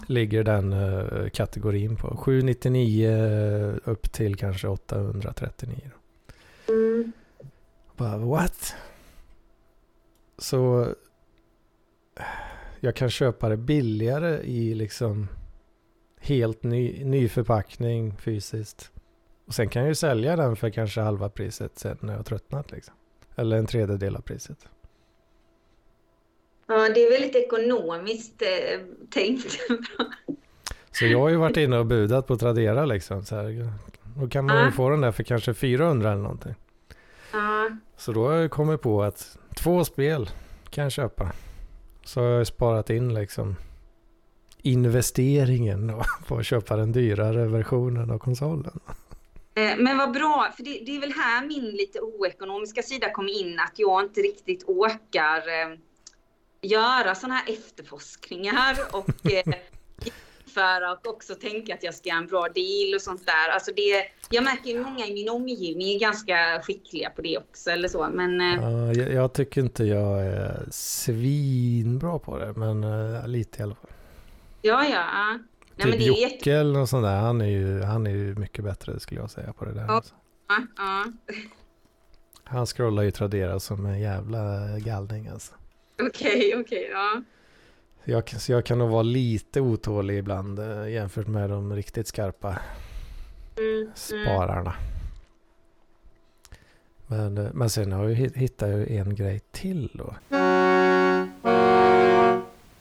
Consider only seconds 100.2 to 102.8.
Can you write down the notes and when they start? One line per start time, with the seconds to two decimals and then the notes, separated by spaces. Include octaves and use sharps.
100.32 F#3 C#4 F#4
101.44 A#2 F#3 A#3 F#4